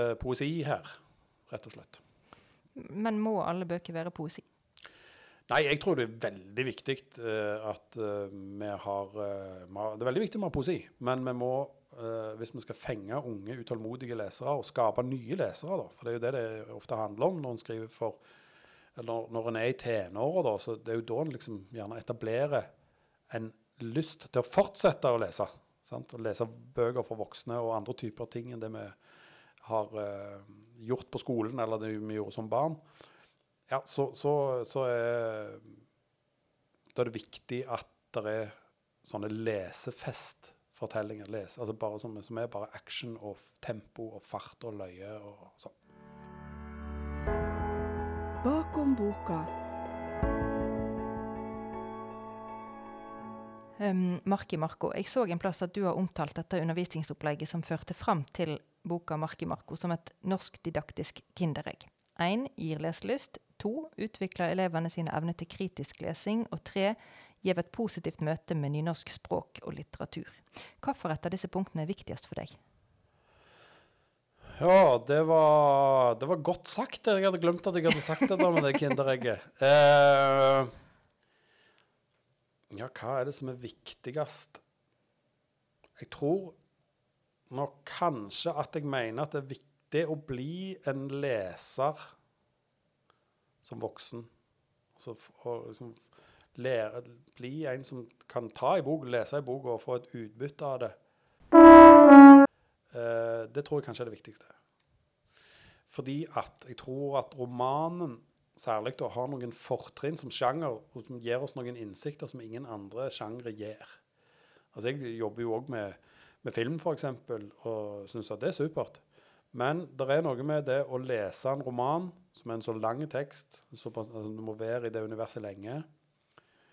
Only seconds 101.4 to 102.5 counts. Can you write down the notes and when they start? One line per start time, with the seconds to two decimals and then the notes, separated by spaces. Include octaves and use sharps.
101.54 D4 E4
102.06 C#4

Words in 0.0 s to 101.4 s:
poesi her, rett og slett. Men må alle bøker være poesi? Nei, jeg tror det er veldig viktig uh, at uh, vi har uh, Det er veldig viktig med poesi, men vi må, hvis vi skal fenge unge, utålmodige lesere og skape nye lesere, da, for det er jo det det ofte handler om når en skriver for eller når en er i tenåra, så det er jo da en liksom gjerne etablerer en lyst til å fortsette å lese. Sant? Å lese bøker for voksne og andre typer ting enn det vi har uh, gjort på skolen, eller det vi gjorde som barn, ja, så, så, så er, er det viktig at det er sånne lesefestfortellinger. Lese, altså bare som, som er bare action og tempo og fart og løye og sånn. Bakom boka. Um, Marki Marko, jeg så en plass at du har omtalt dette undervisningsopplegget som førte fram til boka Marki Marko som et norsk didaktisk kinderegg. 1. Gir leselyst. 2. Utvikler elevene sine evner til kritisk lesing. Og 3. Gir et positivt møte med nynorsk språk og litteratur. Hvilket av disse punktene er viktigst for deg? Ja, det var, det var godt sagt. Jeg hadde glemt at jeg hadde sagt det da med det kinderegget. Uh, ja, hva er det som er viktigst? Jeg tror nok kanskje at jeg mener at det er viktig å bli en leser som voksen. Altså å liksom lære, bli en som kan ta i bok, lese i bok og få et utbytte av det